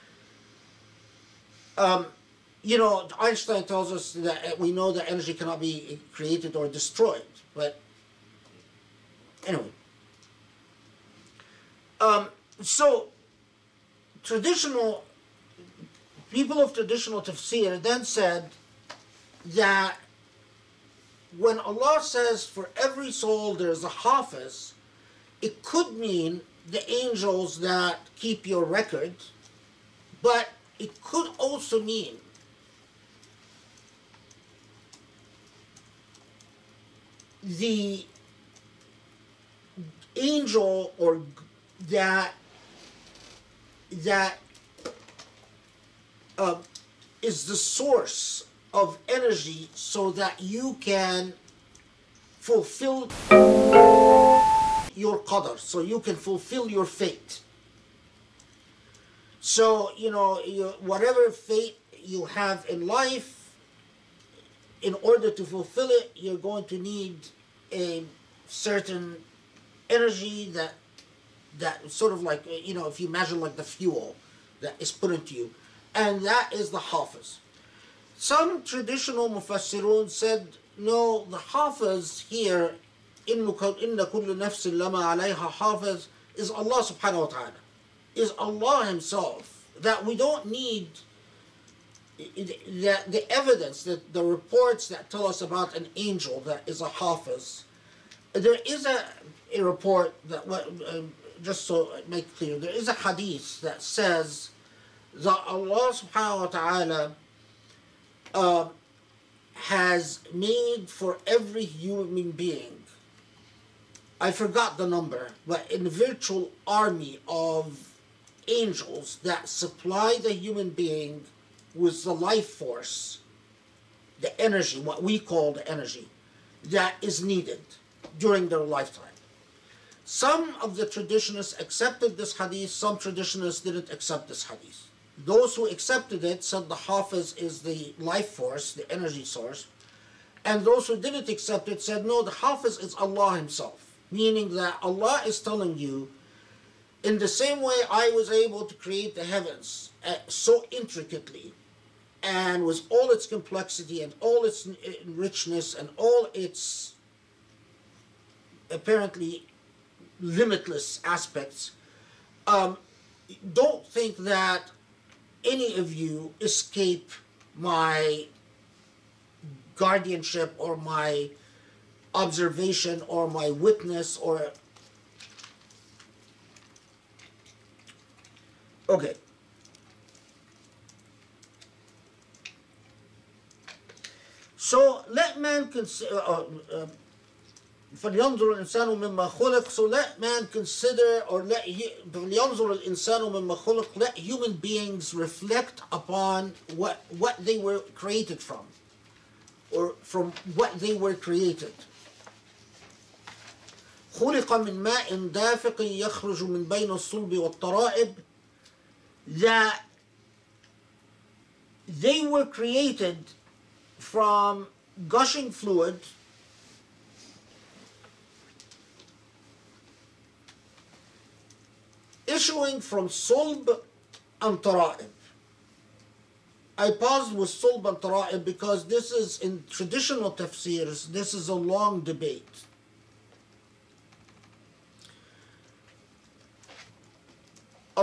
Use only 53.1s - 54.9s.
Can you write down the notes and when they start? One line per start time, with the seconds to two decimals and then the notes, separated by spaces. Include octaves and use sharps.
53.31 G#3 A3 C4 F#4 D#5
53.73 G#4 A#4 F5 A5